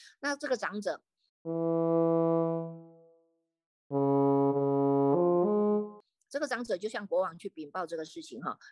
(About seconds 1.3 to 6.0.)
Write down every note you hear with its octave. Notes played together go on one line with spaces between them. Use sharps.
E3
C#3
C#3
F3
G#3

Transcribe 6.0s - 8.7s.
这个长者就向国王去禀报这个事情哈。